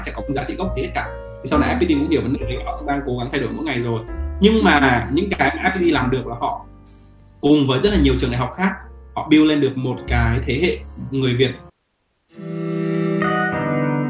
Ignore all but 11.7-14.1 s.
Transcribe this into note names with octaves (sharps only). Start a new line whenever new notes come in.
E3 G3
D#5 F#5
D3 B3 D#4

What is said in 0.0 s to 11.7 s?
sẽ có giá trị gốc gì hết cả. Thì sau này FPT cũng hiểu vấn đề đấy họ đang cố gắng thay đổi mỗi ngày rồi. Nhưng mà những cái mà FPT làm được là họ cùng với rất là nhiều trường đại học khác, họ build lên được một cái thế hệ người Việt